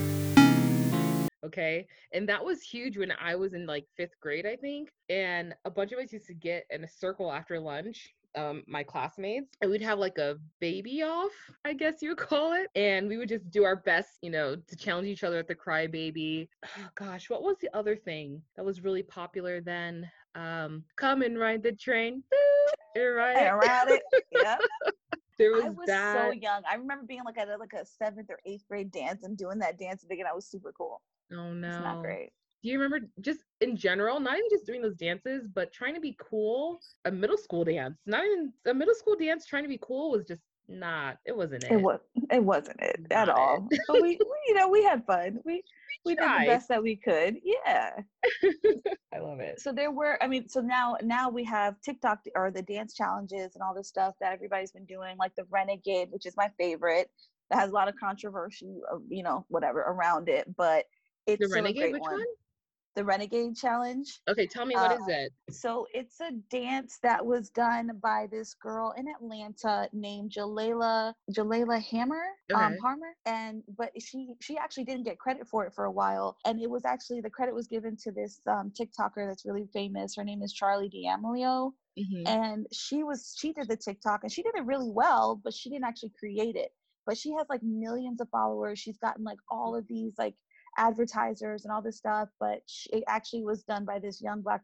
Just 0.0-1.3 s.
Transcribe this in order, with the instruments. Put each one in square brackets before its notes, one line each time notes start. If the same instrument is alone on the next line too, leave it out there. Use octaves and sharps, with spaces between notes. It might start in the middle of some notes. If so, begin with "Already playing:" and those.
Already playing: [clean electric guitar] G2 D3 G3
[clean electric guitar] C3 E3 G#3 B3 D#4 [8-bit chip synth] C#4
[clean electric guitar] C#3 E3 A3 C#4 F4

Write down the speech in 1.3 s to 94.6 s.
Okay. And that was huge when I was in like fifth grade, I think. And a bunch of us used to get in a circle after lunch um, my classmates. And we'd have like a baby off i guess you would call it. And we would just do our best you know to challenge each other at the cry baby oh, gosh what was the other thing that was really popular then? Um come and ride the train. Right. Around it. Yeah there was I was that. so young. I remember being like at a, like a seventh or eighth grade dance and doing that dance and thinking I was super cool. Oh no, it's not great do you remember just in general, not even just doing those dances, but trying to be cool? A middle school dance, not even a middle school dance. Trying to be cool was just not. It wasn't it. It was. It wasn't it not at all. It. but we, we, you know, we had fun. We we, we did the best that we could. Yeah. I love it. So there were. I mean, so now now we have TikTok or the dance challenges and all this stuff that everybody's been doing, like the Renegade, which is my favorite. That has a lot of controversy, uh, you know, whatever around it, but it's the Renegade. Which one? one? The Renegade Challenge. Okay, tell me what uh, is it? So it's a dance that was done by this girl in Atlanta named Jalela Jalela Hammer um, okay. um, Harmer, and but she she actually didn't get credit for it for a while, and it was actually the credit was given to this um, TikToker that's really famous. Her name is Charli D'Amelio. Mm-hmm. And she was she did the TikTok and she did it really well, but she didn't actually create it. But she has like millions of followers. She's gotten like all of these like advertisers and all this stuff, but she, it actually was done by this young black